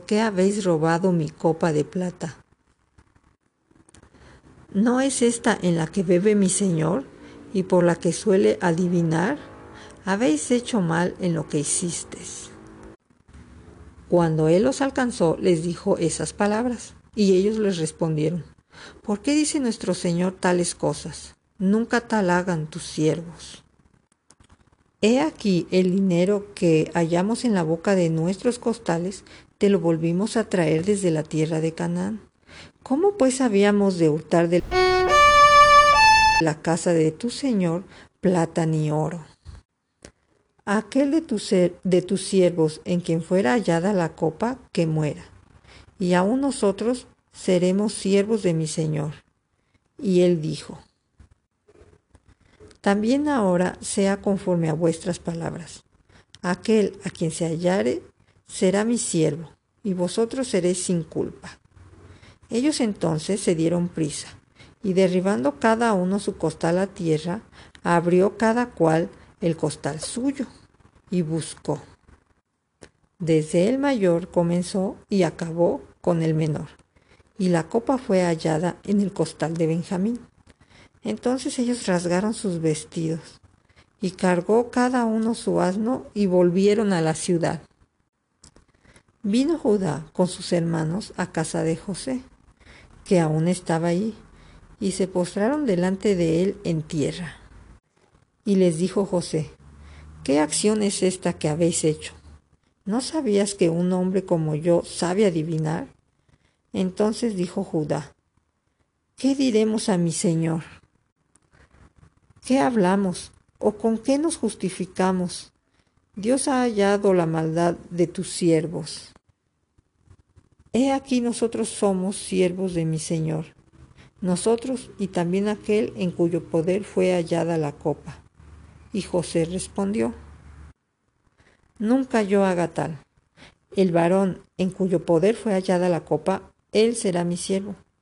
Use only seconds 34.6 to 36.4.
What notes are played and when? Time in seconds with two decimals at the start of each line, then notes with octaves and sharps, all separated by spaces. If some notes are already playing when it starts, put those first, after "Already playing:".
34.72 F#4
35.10 D5
35.96 A5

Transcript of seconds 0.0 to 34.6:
qué habéis robado mi copa de plata? ¿No es esta en la que bebe mi Señor y por la que suele adivinar? Habéis hecho mal en lo que hicisteis. Cuando él los alcanzó, les dijo esas palabras, y ellos les respondieron, ¿por qué dice nuestro Señor tales cosas? Nunca tal hagan tus siervos. He aquí el dinero que hallamos en la boca de nuestros costales, te lo volvimos a traer desde la tierra de Canaán. ¿Cómo pues habíamos de hurtar de